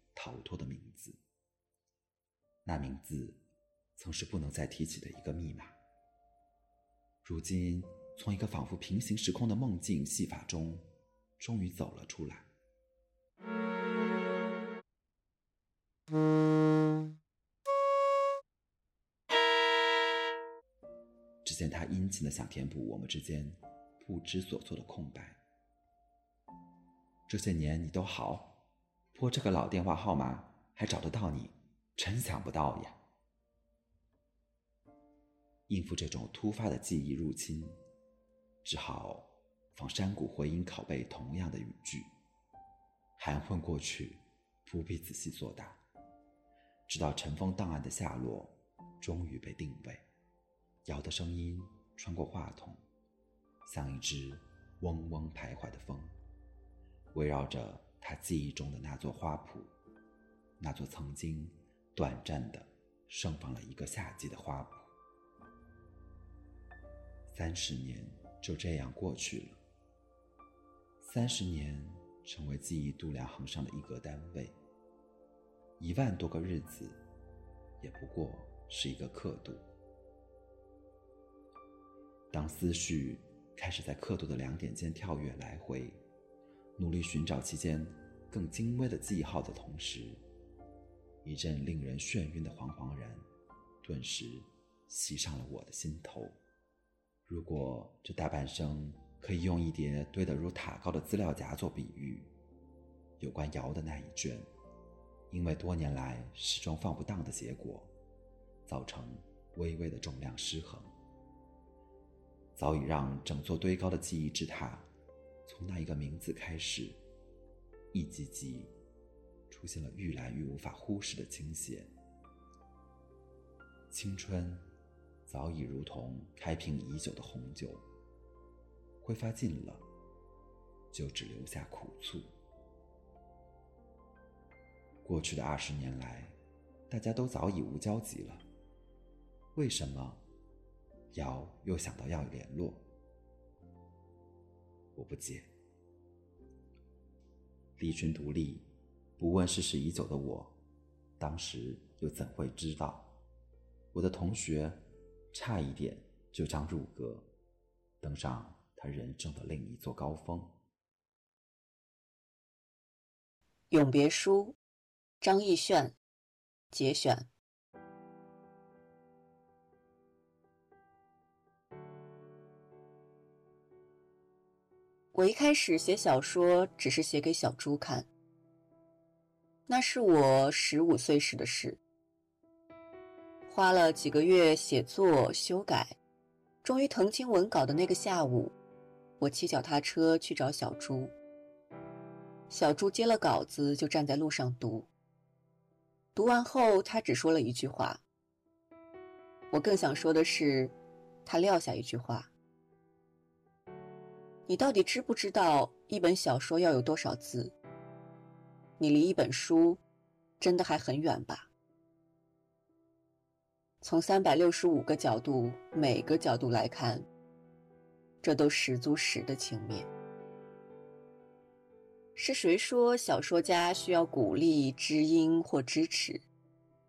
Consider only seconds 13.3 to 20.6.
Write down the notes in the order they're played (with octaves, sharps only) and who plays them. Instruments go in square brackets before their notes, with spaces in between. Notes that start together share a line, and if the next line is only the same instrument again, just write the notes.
[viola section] F#3 A3 A#4 C#5
[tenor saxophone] D#3
C#5
[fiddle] E4 A#4